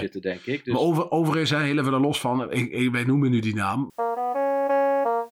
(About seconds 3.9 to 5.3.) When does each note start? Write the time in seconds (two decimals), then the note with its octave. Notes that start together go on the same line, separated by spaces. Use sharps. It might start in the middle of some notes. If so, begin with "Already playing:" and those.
3.98 A#3
4.17 B3
4.35 C#4
4.69 C#4
5.05 A#3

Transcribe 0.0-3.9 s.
zitten, denk ik. Dus, Maar over, overigens, hè, heel even er los van. Ik, ik, wij noemen nu die naam.